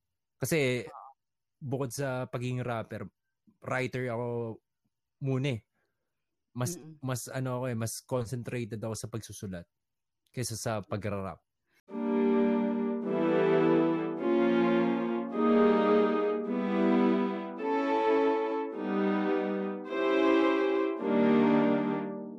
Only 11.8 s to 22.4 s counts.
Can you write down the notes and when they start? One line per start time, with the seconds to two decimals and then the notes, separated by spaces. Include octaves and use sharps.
11.93 G3 A#3 D4
13.06 E3 G3 B3 E4 A4
14.20 F3 A#3 C#4 F4
15.33 G3 A#3 D#4 G#4
16.48 G3 B3 E4
17.61 C#4 E4 A4
18.75 G3 B3 D#4
19.88 C#4 E4 G4 C5
21.02 D#3 G3 A#3 D4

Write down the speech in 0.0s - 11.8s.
Kasi bukod sa pagiging rapper, writer ako muna eh. Mas Mm-mm. mas ano ako eh, mas concentrated ako sa pagsusulat kaysa sa pagra-rap.